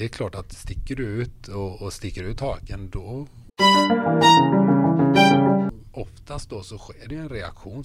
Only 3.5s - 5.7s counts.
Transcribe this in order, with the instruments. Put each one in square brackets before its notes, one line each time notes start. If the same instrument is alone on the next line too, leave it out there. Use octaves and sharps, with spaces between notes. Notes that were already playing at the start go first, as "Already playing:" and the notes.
[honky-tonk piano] G3 [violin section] B5
[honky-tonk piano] D4
A#3
E3
[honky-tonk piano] E3 [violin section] A#5
[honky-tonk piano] C#3
G3
C#3
E3
C#3
[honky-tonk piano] G3 [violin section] G5
[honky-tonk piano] C#3
G3